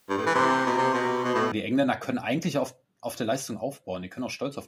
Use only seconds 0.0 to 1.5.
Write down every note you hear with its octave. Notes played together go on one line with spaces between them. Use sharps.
G2
A2
E3
C3
B2
C3
B2
B2
A2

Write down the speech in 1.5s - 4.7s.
die Engländer können eigentlich auf, auf der Leistung aufbauen. Die können auch stolz auf